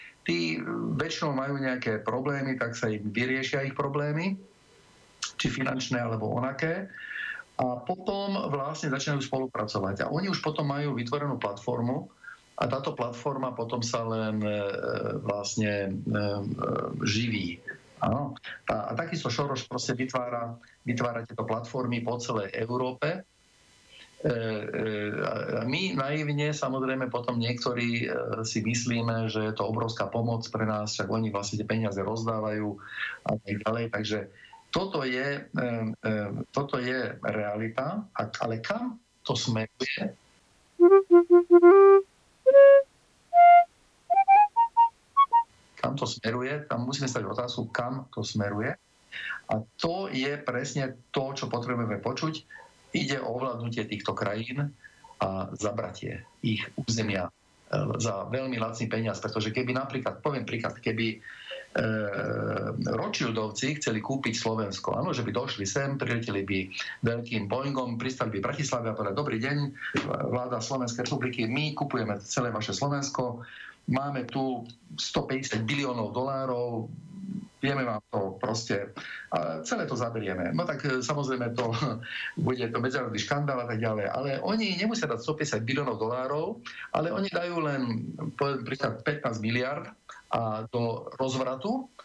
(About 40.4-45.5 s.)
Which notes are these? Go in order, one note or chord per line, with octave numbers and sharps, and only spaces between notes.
F4
G4
F4
F4
F4
F4
G4
C5
C#5
F5
F5
G5
G5
G#5
A#5
A#5
C#6
A#5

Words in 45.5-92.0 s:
kam to smeruje, tam musíme stať otázku, kam to smeruje. A to je presne to, čo potrebujeme počuť. Ide o ovládnutie týchto krajín a zabratie ich územia za veľmi lacný peniaz, pretože keby napríklad, poviem príklad, keby e, Rothschildovci chceli kúpiť Slovensko, áno, že by došli sem, prileteli by veľkým Boeingom, pristali by v Bratislave a povedali, dobrý deň, vláda Slovenskej republiky, my kupujeme celé vaše Slovensko, máme tu 150 biliónov dolárov, vieme vám to proste, celé to zaberieme. No tak e, samozrejme to bude to medzinárodný škandál a tak ďalej, ale oni nemusia dať 150 biliónov dolárov, ale oni dajú len poviem, 15 miliard a do rozvratu